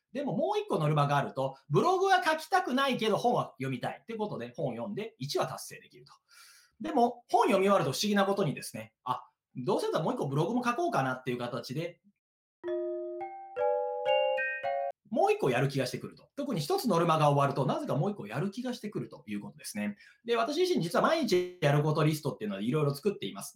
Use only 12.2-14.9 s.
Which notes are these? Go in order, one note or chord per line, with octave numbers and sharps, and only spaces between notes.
F4 D#5
G5
B4 D5 G#5
C5 D5 G#5 C#7 F7
G6 A#6 D#7
C#5 F5 G5